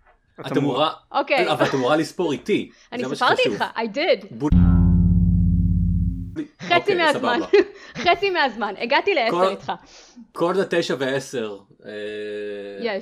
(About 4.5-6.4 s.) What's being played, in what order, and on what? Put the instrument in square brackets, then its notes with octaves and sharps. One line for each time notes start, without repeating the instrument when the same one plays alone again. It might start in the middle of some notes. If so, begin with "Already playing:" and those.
[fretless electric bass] G#1 F2